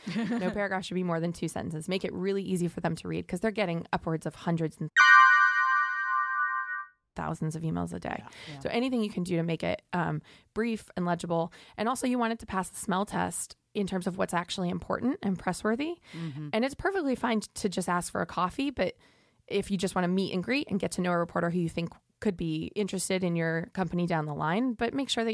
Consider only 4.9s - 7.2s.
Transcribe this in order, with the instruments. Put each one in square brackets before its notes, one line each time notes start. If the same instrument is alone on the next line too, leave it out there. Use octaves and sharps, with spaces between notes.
[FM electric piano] C6 D6 F#6 G6 A#6